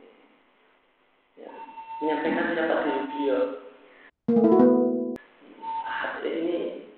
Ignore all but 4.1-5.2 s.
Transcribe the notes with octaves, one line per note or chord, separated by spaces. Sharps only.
A#3
A3
E4
F#4
B3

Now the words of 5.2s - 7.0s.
Ahad ini